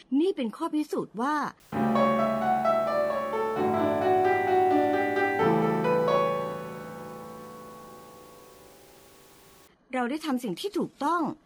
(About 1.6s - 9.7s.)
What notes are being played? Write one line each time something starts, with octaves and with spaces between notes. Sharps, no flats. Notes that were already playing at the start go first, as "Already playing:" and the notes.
D2 C#3 G3
C#5
E5
F#5
E5
D5
C#5
A4
A1 G2 D3 F#4
E4
D4
F#4
G4
F#4
D4
G4
G4
D2 C#3 E3 G3 A4
A4
B4
C#5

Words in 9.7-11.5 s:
เราได้ทำสิ่งที่ถูกต้อง